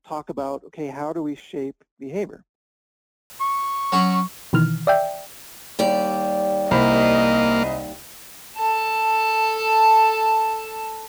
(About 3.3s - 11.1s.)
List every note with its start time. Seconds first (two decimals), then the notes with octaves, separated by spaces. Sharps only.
3.41 C#6
3.92 F#3 C#4 F#4
4.53 B2 D#3 E3 F6
4.87 D5 E5 G5
5.79 D#2 G3 D5
6.71 C2 A#3 C5 D#5 B5
8.56 A4 A5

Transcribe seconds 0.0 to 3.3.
talk about, okay, how do we shape behavior?